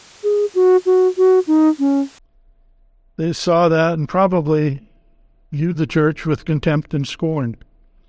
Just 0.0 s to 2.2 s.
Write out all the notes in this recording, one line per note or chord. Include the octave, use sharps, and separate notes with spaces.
G#4
F#4
F#4
F#4
D#4
C#4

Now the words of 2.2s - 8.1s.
They saw that and probably viewed the church with contempt and scorn.